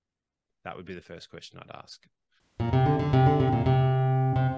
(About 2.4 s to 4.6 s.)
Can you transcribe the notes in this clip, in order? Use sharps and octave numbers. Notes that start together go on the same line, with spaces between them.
A#2
C3
D3
D3
C3
D3
C3
A#2
C3
C3